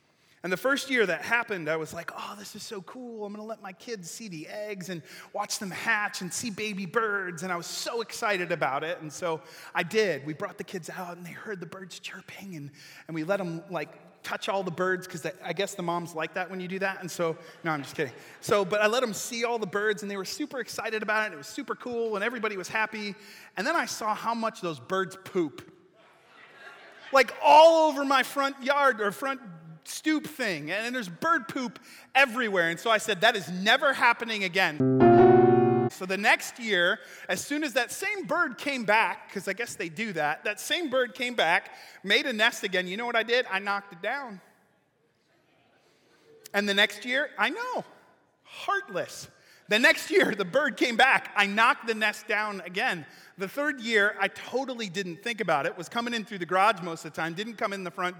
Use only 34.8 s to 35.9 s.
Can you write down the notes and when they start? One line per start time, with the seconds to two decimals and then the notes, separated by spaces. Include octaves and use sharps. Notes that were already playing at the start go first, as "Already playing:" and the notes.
Already playing: C3
35.00 A#2 F4
35.18 F#4